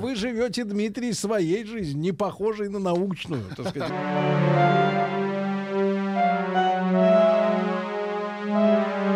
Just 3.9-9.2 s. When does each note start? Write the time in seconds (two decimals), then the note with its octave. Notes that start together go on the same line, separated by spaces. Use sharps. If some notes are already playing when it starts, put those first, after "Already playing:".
Already playing: D3 F#3
4.15 F3 D5
4.56 G3 F5
6.15 F#3 F5
6.55 F#5
6.95 G#3 E5
8.55 G3 E5